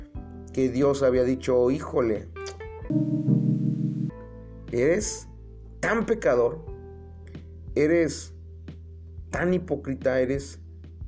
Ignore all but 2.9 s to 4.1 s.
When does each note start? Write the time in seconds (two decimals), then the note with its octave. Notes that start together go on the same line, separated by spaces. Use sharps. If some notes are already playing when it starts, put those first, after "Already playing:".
Already playing: C3 D#3 G3 A#3 D4 D#4
3.27 C3 D#3 G3 A#3